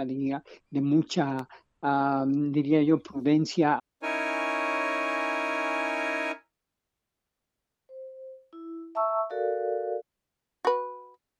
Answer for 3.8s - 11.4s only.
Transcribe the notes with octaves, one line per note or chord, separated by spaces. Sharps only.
C#4 D#4 E4 A#4 C#5 G#5
C5
E4
E5 A5 A#5 C#6 E6
F#4 A4 A#4 D5 F5
F#4 B4